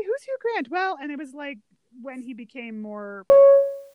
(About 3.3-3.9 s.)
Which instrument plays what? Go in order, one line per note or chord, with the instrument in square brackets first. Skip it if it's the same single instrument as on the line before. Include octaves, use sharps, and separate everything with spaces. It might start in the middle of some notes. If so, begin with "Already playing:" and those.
Already playing: [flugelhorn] C#5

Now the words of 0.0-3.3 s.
Who's Hugh Grant?" Well, and it was like when he became more.